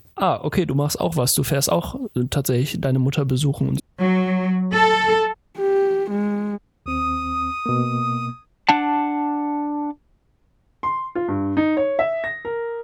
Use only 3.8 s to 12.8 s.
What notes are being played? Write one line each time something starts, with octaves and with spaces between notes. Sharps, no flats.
F#3
A4
G4
G#3
D#2 C4 D#6
B2 A#3
D4 F#5 A5
C6
F4
G2
D#4
C#5
E5
A#6
A#4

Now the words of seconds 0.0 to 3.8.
ah, okay, du machst auch was, du fährst auch äh, tatsächlich deine Mutter besuchen und